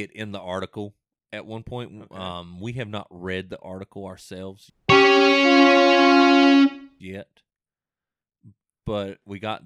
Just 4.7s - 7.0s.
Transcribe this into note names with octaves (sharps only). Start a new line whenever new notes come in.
C#4 G4 C#5
F4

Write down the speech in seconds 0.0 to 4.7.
it in the article. At one point, Okay. um, we have not read the article ourselves